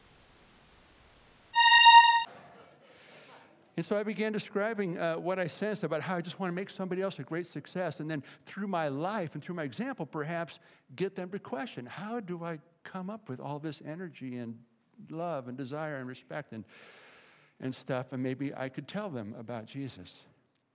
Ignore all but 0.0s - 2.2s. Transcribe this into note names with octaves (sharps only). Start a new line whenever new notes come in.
A#5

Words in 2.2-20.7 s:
And so I began describing uh, what I sensed about how I just want to make somebody else a great success. And then through my life and through my example, perhaps get them to question how do I come up with all this energy and love and desire and respect and, and stuff? And maybe I could tell them about Jesus.